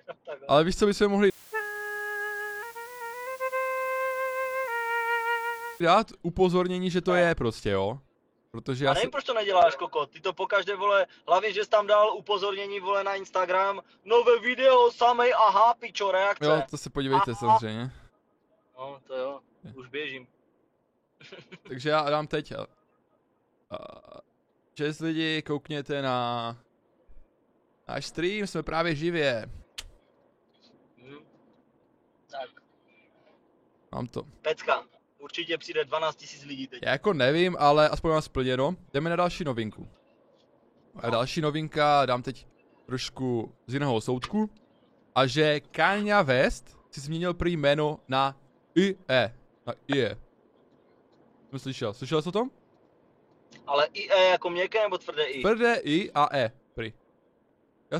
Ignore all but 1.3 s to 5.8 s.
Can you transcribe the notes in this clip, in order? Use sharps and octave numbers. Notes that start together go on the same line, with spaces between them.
A4
G#4
A#4
A#4
B4
A#4
B4
C5
C5
C5
A#4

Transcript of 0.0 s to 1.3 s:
tak, ale víš, co bychom mohli